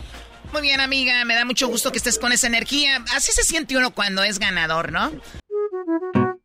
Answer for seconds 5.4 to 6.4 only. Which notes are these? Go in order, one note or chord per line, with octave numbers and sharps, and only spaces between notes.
G#4
F#4
E4
F#4
G#2 B2 F#4